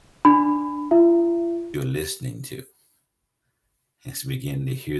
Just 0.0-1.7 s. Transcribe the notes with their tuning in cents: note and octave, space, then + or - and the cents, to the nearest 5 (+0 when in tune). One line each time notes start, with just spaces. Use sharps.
D4 +5 B5 +20
F4 -45 E5 +25